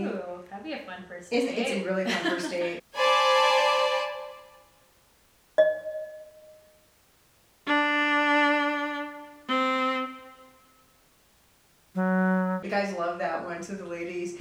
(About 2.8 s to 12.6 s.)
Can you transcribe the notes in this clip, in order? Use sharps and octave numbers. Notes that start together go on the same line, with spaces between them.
C5 D5 G#5 A5 B5
D#5
D4
C4
F#3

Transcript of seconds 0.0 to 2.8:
Ooh, that'd be a fun first It's, date. it's a really fun first date.